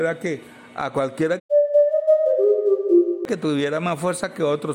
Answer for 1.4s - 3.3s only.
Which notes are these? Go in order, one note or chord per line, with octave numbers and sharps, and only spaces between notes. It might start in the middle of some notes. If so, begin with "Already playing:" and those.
D5
D5
D#5
D#5
C5
G4
G#4
G4
F4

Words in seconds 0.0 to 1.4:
era que a cualquiera